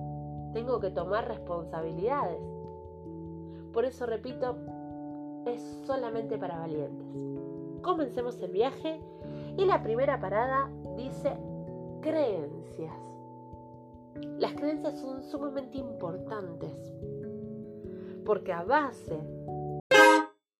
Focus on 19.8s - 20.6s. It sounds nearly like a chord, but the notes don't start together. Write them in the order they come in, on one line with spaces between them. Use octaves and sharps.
C5 G#4 D#4